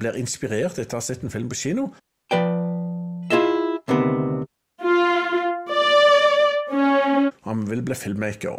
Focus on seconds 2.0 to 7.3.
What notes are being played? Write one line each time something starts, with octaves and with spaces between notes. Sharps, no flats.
F3 B4 D5 G5
E4 F4 G#4 D#5 E5
D2 C3 D#3 B3
F4
D5
C#4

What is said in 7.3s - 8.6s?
Han vil bli filmmaker.